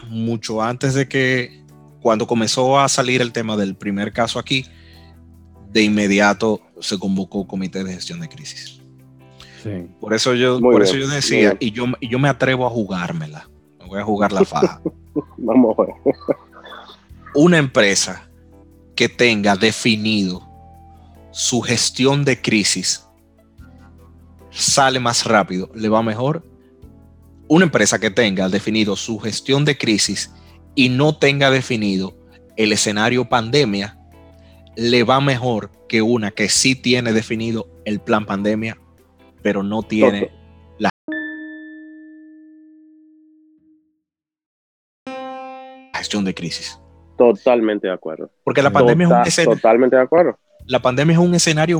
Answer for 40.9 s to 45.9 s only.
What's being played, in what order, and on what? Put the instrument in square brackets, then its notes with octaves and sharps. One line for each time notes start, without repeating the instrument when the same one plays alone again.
[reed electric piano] D#4 A6
[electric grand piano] C4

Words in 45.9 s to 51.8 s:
gestión de crisis. Totalmente de acuerdo. Porque la pandemia es un escenario. Totalmente de acuerdo. La pandemia es un escenario